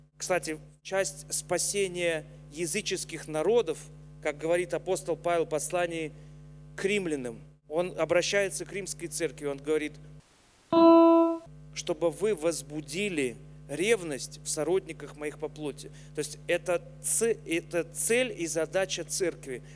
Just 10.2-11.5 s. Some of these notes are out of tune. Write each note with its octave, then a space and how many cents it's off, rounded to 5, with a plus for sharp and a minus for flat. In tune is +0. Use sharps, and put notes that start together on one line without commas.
E4 +15